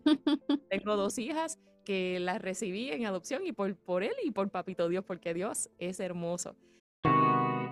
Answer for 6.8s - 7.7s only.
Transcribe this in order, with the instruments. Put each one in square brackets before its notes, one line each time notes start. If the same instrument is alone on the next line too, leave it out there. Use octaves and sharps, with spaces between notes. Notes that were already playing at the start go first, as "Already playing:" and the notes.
[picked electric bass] C3 D#3 [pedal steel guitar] G#3 B3 F#4 [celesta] C#6